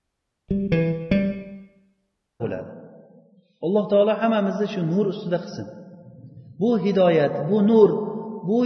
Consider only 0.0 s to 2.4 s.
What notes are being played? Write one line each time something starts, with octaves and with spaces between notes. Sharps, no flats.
G3
E3
G3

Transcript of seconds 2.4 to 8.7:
bo'ladi alloh taolo hammamizni shu nur ustida qilsin bu hidoyat bu nur bu